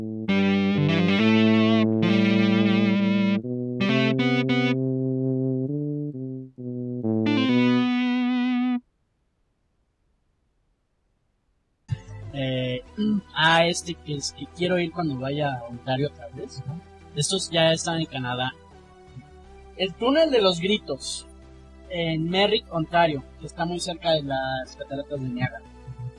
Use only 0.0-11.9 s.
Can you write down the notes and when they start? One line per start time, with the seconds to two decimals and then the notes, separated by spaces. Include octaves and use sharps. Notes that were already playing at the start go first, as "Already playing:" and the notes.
Already playing: A2
0.29 G2 G3
0.74 G2 D3
0.88 E3
0.99 F3
1.08 G3
1.19 A2 A3
2.02 F3
2.09 G3
2.99 A2
3.44 B2
3.81 G3
3.89 C3 A3
4.19 B3
4.49 B3
5.69 D3
6.14 C3
6.58 B2
7.03 A2
7.26 D4
7.37 C4
7.49 B2 B3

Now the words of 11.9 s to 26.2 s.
Eh, ah, este que es que quiero ir cuando vaya a Ontario otra vez. ¿no? Estos ya están en Canadá. El túnel de los gritos en Merrick, Ontario, que está muy cerca de las cataratas de Niágara.